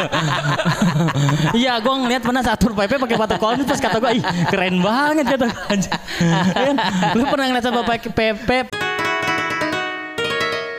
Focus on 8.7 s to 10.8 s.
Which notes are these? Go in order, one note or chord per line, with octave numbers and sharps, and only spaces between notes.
G#4
F#4
E4
F#4
E4 F#4
E4
E4
D#4
F#4
A#4
D#5
C#5
E5
D#5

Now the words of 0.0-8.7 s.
Iya, gue ngeliat pernah Satpol PP pakai patu konvers kata gue, ih keren banget kata gue. Kan? Lu pernah ngeliat Satpol PP